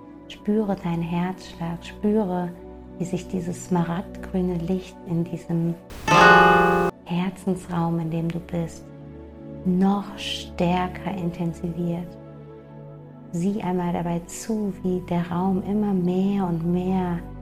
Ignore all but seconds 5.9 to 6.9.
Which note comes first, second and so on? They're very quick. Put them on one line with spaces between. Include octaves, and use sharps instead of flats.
A4 F3 G3 G#4 F#4